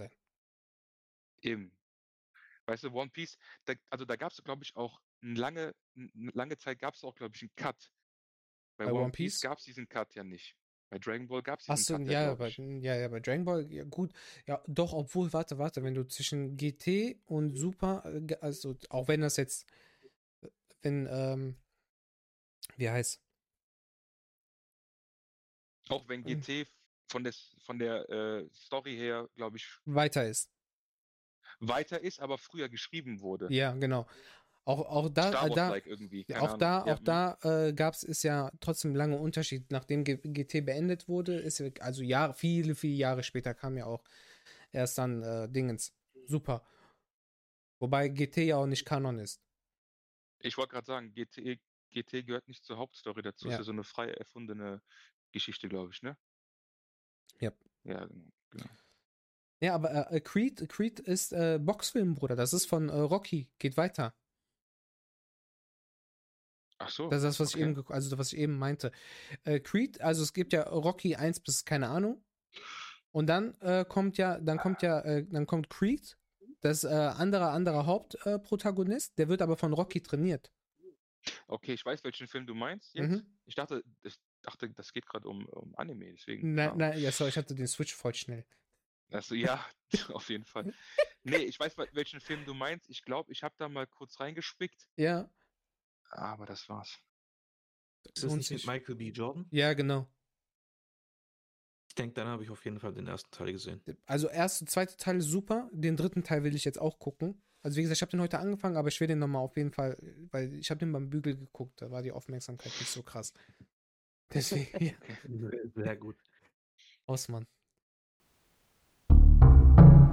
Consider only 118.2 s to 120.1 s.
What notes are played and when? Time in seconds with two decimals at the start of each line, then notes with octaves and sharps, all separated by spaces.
119.10 D1
119.42 D#1 C2 C3
119.78 D1 C#3 E3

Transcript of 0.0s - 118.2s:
sein. Eben. Weißt du, One Piece, da, also da gab es, glaube ich, auch eine lange, lange Zeit gab es auch, glaube ich, einen Cut. Bei, Bei One, One Piece Piece? gab es diesen Cut ja nicht. Bei Dragon Ball gab es Achso, Cut ja, bei, ja, ja, bei Dragon Ball, ja gut. Ja, doch, obwohl, warte, warte, wenn du zwischen GT und Super, äh, also auch wenn das jetzt, wenn, ähm, wie heißt, Auch wenn. GT von der, von der äh, Story her, glaube ich, weiter ist. weiter ist, aber früher geschrieben wurde. Ja, genau. Auch, auch da, Star äh, da, irgendwie. Keine auch Ahnung. da, Ja, auch da äh, gab es ist ja trotzdem lange Unterschied. Nachdem GT beendet wurde, ist also Jahre, viele, viele Jahre später kam ja auch erst dann äh, Dingens. Super. Wobei GT ja auch nicht Kanon ist. Ich wollte gerade sagen, GT, GT gehört nicht zur Hauptstory dazu. Ja. Ist ja so eine frei erfundene Geschichte, glaube ich, ne? Ja. Ja, genau. genau. Ja, aber äh, Creed, Creed ist äh, Boxfilm, Bruder. Das ist von äh, Rocky. Geht weiter. Ach so. Das ist das, was ich okay. eben, ge- also was ich eben meinte. Äh, Creed, also es gibt ja Rocky 1 bis keine Ahnung. Und dann äh, kommt ja, dann kommt ja, äh, dann kommt Creed, das äh, andere, anderer Hauptprotagonist, Protagonist, der wird aber von Rocky trainiert. Okay, ich weiß, welchen Film du meinst jetzt. Mhm. Ich dachte, ich dachte, das geht gerade um, um Anime, deswegen. Nein, ja. nein, ja, sorry, ich hatte den Switch voll schnell. Also, ja, auf jeden Fall. Nee, ich weiß, wel- welchen Film du meinst. Ich glaube, ich habe da mal kurz reingespickt, Ja, aber das war's. Ist das nicht mit. Michael B. Jordan? Ja, genau. Ich denke, dann habe ich auf jeden Fall den ersten Teil gesehen. Also erste, zweite Teil ist super. Den dritten Teil will ich jetzt auch gucken. Also wie gesagt, ich habe den heute angefangen, aber ich will den nochmal auf jeden Fall, weil ich habe den beim Bügel geguckt. Da war die Aufmerksamkeit nicht so krass. Deswegen, ja. Sehr gut. Osman.